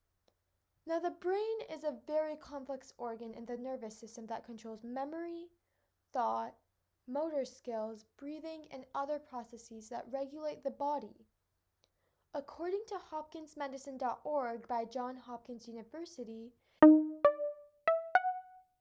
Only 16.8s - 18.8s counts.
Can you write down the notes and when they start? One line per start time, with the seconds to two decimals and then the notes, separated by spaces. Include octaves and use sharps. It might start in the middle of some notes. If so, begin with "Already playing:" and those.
16.82 D#4
17.25 D5
17.88 E5
18.15 F#5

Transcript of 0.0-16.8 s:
Now, the brain is a very complex organ in the nervous system that controls memory, thought, motor skills, breathing, and other processes that regulate the body. According to hopkinsmedicine.org by Johns Hopkins University,